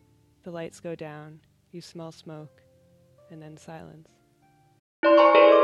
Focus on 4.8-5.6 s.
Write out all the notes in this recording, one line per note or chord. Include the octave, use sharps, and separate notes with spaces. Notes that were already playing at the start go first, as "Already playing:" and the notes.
E4 D5 C6
C5 G#5 A#5 C6 C#6
G#4 A4 B4 C5 D5 G#5
D#5 D6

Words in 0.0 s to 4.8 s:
The lights go down, you smell smoke, and then silence.